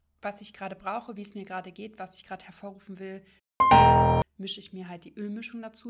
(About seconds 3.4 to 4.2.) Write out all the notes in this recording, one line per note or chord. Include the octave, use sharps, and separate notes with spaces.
C6
E1 G5 A#5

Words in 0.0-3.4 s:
was ich gerade brauche, wie es mir gerade geht, was ich gerade hervorrufen will,